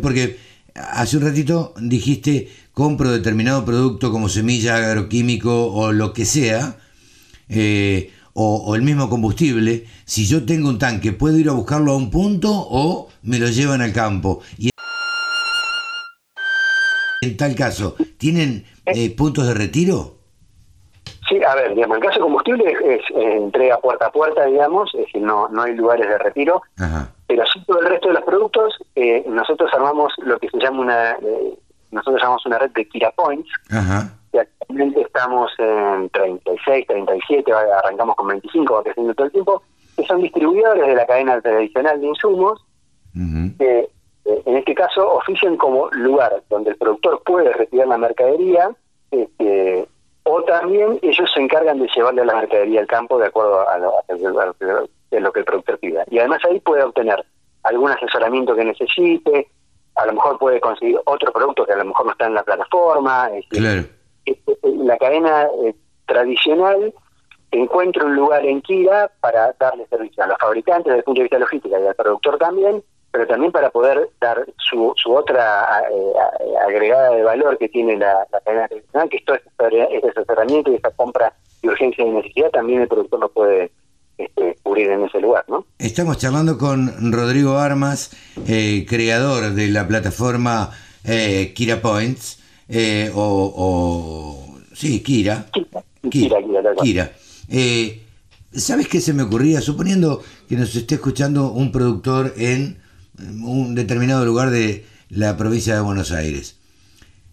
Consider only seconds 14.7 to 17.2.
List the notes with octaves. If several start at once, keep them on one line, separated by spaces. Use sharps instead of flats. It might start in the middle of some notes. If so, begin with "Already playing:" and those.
F6
G6